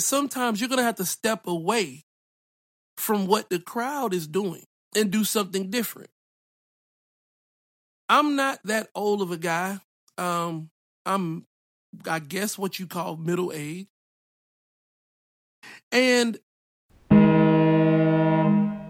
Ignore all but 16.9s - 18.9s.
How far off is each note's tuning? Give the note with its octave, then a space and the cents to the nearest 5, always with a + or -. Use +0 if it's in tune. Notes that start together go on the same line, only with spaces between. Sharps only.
D#3 +45 G#3 +0